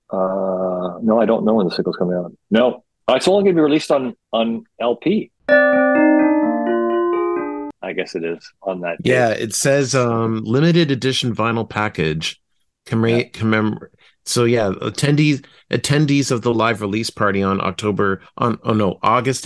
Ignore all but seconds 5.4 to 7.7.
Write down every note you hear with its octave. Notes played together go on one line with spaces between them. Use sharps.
C4 D5
C4
D#4
D4
A#3
F4
F4
G#4
D4